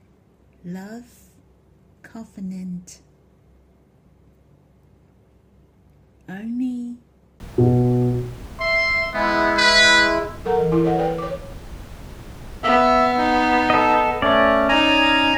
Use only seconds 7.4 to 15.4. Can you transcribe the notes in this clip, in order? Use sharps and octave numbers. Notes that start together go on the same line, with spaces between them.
B2
E5 C6
G#3 B3 E4
B4
F#3 A4 A#4 F#5 A#5
E3
E4 A#4 G#5 C6
A4 C#5 D#5 F#5
B4 D5 G5
C#5 D6
B3 E5
D#4
A4 D#5
A3 C#4 D5
D#4 G#5 A#5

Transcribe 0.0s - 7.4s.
love covenant. Only